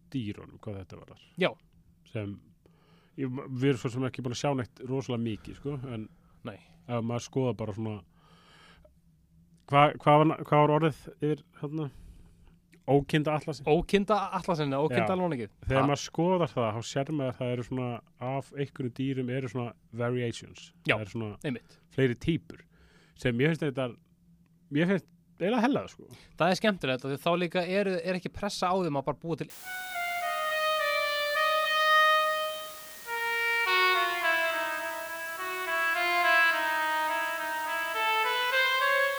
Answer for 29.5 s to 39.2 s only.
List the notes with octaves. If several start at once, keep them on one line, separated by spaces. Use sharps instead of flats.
F#5
F5
D#5
D#5
D5
D#5
D#5
A#4
F#4
F4
E4
D#4
E4
E4
F#4
E4
F4
E4
D#4
E4
D#4
E4
A4
B4
C5
C#5